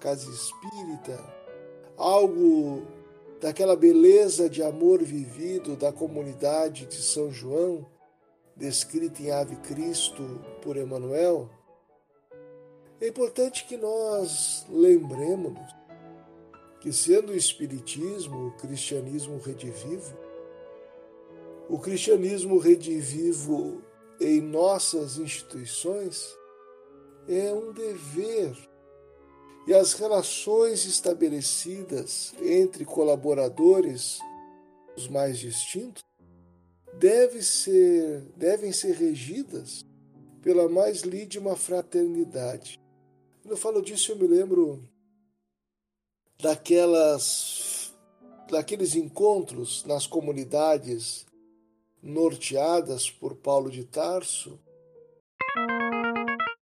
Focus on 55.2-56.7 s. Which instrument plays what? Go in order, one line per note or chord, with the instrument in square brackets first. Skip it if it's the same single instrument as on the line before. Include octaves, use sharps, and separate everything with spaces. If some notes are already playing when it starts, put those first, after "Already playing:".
[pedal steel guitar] C5
C#5
[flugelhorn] A#3 [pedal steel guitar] E5
[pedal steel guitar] C5
C#5
G#4
A#4
G#4
C#5
E5
A#4